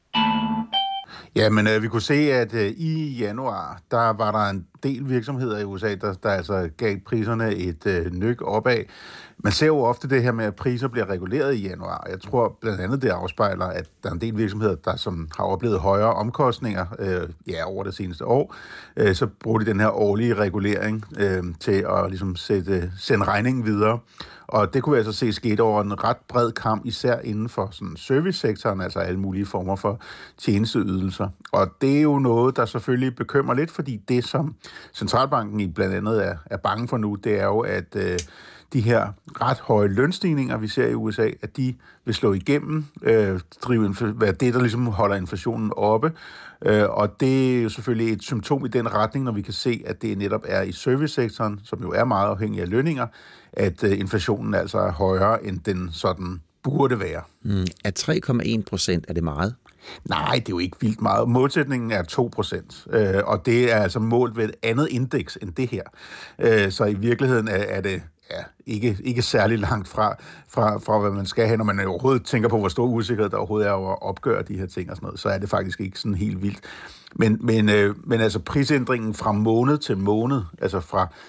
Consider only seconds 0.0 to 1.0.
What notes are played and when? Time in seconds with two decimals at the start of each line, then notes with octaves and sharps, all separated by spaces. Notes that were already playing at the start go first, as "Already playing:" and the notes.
0.15 D#2 A3 A#3 A5 B5
0.74 G5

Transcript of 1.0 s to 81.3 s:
Ja, men øh, vi kunne se, at øh, i januar, der var der en del virksomheder i USA, der, der altså gav priserne et øh, nyk opad. Man ser jo ofte det her med, at priser bliver reguleret i januar. Jeg tror blandt andet, det afspejler, at der er en del virksomheder, der som har oplevet højere omkostninger øh, ja, over det seneste år. Øh, så bruger de den her årlige regulering øh, til at ligesom sætte, sende regningen videre. Og det kunne vi altså se skete over en ret bred kamp, især inden for sådan servicesektoren, altså alle mulige former for tjenesteydelser. Og det er jo noget, der selvfølgelig bekymrer lidt, fordi det, som centralbanken i blandt andet er, er bange for nu, det er jo, at øh, de her ret høje lønstigninger, vi ser i USA, at de vil slå igennem, øh, drive være det, der ligesom holder inflationen oppe. Øh, og det er jo selvfølgelig et symptom i den retning, når vi kan se, at det netop er i servicesektoren, som jo er meget afhængig af lønninger, at øh, inflationen altså er højere, end den sådan burde være. Mm. Er 3,1 procent, er det meget? Nej, det er jo ikke vildt meget. Målsætningen er 2%, øh, og det er altså målt ved et andet indeks end det her. Øh, så i virkeligheden er, er det ja, ikke, ikke særlig langt fra, fra, fra, hvad man skal have, når man overhovedet tænker på, hvor stor usikkerhed der overhovedet er over at opgøre de her ting og sådan noget, så er det faktisk ikke sådan helt vildt. Men, men, øh, men altså prisændringen fra måned til måned, altså fra